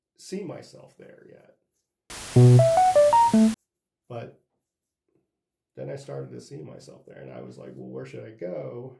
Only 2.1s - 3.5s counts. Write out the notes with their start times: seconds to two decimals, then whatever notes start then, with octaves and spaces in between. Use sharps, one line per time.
2.36 B2
2.59 E5
2.77 F#5
2.96 D5
3.13 A#5
3.34 A3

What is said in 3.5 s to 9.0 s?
But then I started to see myself there and I was like, well, where should I go?